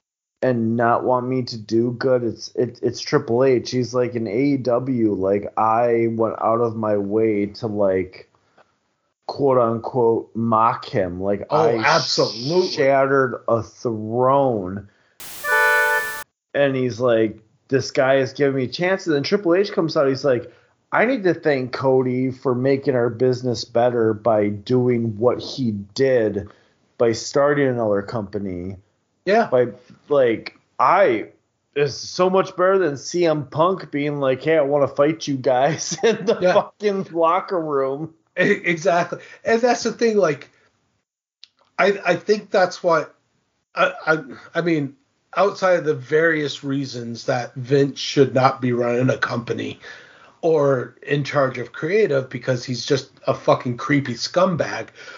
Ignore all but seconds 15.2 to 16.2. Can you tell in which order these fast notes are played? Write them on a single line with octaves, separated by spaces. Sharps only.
D5 B4 A4